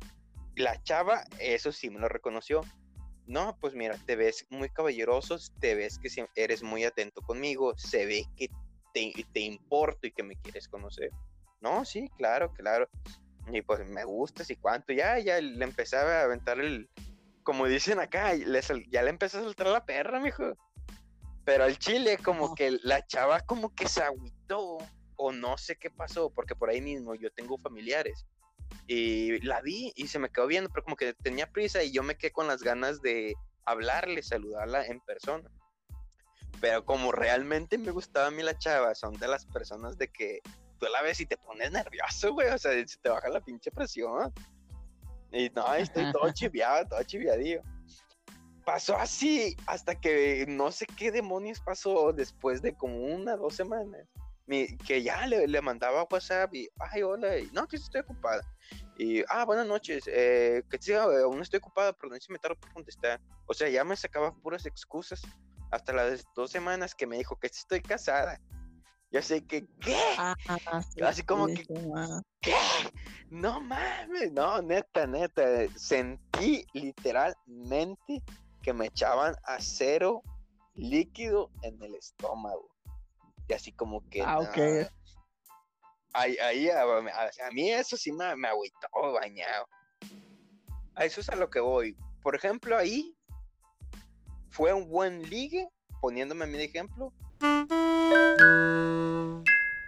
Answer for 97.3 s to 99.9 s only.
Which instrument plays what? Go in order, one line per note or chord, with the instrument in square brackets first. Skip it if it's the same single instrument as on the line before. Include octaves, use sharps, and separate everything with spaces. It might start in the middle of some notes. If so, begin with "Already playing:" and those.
[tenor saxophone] D4
E4
[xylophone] D5 G6
[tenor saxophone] E3 [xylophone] F#6 G#6
[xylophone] G#6 C7 E7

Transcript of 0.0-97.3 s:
la chava, eso sí me lo reconoció. No, pues mira, te ves muy caballeroso, te ves que eres muy atento conmigo, se ve que te, te importo y que me quieres conocer. No, sí, claro, claro. Y pues me gustas y cuánto. Ya, ya le empezaba a aventar el, como dicen acá, ya le empezó a soltar la perra, mijo. Pero al chile, como que la chava como que se agüitó, o no sé qué pasó, porque por ahí mismo yo tengo familiares y la vi y se me quedó viendo, pero como que tenía prisa y yo me quedé con las ganas de hablarle, saludarla en persona. Pero como realmente me gustaba a mí la chava, son de las personas de que tú la ves y te pones nervioso, güey, o sea, se te baja la pinche presión. Y no, estoy todo chiviado, todo chiviadillo. Pasó así hasta que no sé qué demonios pasó después de como una, dos semanas. que ya le, le, mandaba WhatsApp y, ay, hola, y, no, que estoy ocupada. Y, ah, buenas noches, eh, que sí, aún estoy ocupada, pero no me tardo por contestar. O sea, ya me sacaba puras excusas hasta las dos semanas que me dijo que estoy casada. Ya sé que, ¿qué? Ah, Así como que, ¿qué? No mames, no, neta, neta. Sentí literalmente que me echaban acero líquido en el estómago. Y así como que. Ah, ok. Ahí, ahí a, mí eso sí me, me agüitó bañado. A eso es a lo que voy. Por ejemplo, ahí fue un buen ligue, poniéndome a mi ejemplo,